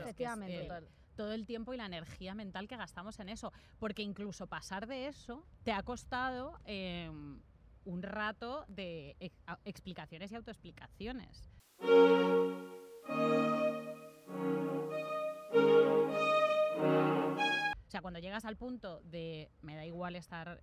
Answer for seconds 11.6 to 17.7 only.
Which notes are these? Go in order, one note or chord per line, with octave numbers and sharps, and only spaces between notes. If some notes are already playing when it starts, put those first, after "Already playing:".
F#3 C#4 A#4
D#3 A#3 C#4 D#5
D#3 F#3 C#4
D#5
D#3 G#3 C#4 A#4
D#5
D#3 F#3 C#4
G#5